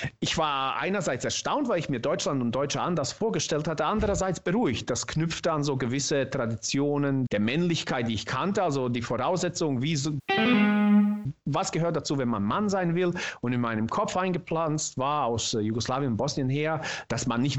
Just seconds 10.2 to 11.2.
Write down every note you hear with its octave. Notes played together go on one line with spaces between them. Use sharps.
G4
A3
B3
G#3